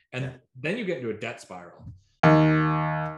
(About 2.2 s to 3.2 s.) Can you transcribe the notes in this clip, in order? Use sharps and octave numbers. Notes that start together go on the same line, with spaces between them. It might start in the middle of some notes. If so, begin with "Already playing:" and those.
D#2